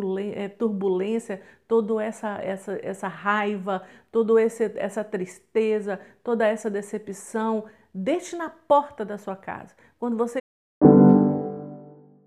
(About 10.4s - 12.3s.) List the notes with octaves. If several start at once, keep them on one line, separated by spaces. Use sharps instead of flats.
D3 G3 B3 D4